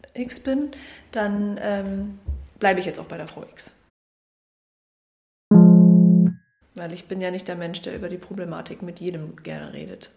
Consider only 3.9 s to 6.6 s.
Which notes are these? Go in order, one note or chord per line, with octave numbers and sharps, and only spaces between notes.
F3 G#3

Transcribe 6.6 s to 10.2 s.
Weil ich bin ja nicht der Mensch, der über die Problematik mit jedem gerne redet.